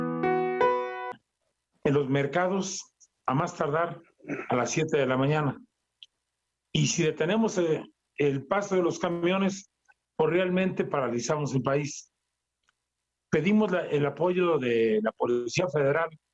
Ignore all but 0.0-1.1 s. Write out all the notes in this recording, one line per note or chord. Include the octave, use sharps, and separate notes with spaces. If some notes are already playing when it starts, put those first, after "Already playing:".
Already playing: E3 B3
F#4
B4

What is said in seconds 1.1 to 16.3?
en los mercados a más tardar a las 7 de la mañana. Y si detenemos el, eh, el paso de los camiones, pues realmente paralizamos el país. Pedimos el apoyo de la Policía Federal